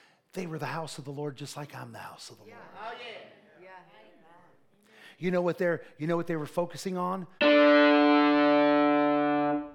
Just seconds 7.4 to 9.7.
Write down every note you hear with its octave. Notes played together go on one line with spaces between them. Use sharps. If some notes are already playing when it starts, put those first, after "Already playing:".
D3 D4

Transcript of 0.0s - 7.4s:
They were the house of the Lord, just like I'm the house of the Lord. Oh, yeah. Yeah. You know what they're you know what they were focusing on?